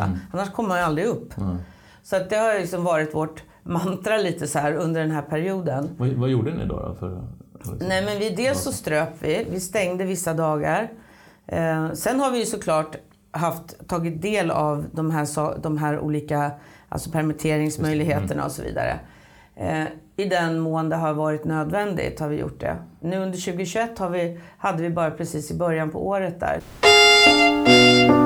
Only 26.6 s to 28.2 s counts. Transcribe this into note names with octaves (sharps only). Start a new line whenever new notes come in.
G#4 F5
D4
B2 F5
D4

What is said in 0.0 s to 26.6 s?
Mm. Annars kommer man ju aldrig upp. Mm. Så att det har liksom varit vårt mantra lite så här under den här perioden. Vad, vad gjorde ni då? då för, liksom? Nej men vi, dels så ströp vi, vi stängde vissa dagar. Eh, sen har vi ju såklart haft, tagit del av de här, de här olika alltså permitteringsmöjligheterna mm. och så vidare. Eh, I den mån det har varit nödvändigt har vi gjort det. Nu under 2021 har vi, hade vi bara precis i början på året där.